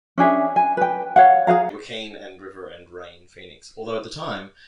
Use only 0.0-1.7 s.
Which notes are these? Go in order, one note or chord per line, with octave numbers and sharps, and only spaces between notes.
C#4 D4 G#4 E5
G#5
B4 G5
C#5 F5 F#5
G#4 C5 F5 A#5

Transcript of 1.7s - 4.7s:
Joaquin and River and Rain Phoenix. Although at the time